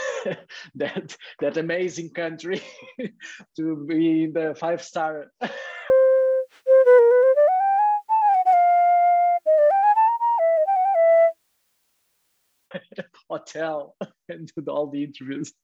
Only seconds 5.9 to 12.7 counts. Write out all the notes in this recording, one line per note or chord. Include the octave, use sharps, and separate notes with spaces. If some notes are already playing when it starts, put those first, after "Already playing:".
Already playing: C5
C5
B4
A#4
B4
C5
D5
F#5
G5
G#5
A5
G#5
G5
F#5
F#5
F5
D#5
D5
G5
G#5
A5
A#5
A#5
E5
D#5
G5
F#5
G5
E5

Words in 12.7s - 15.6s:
hotel and do all the interviews.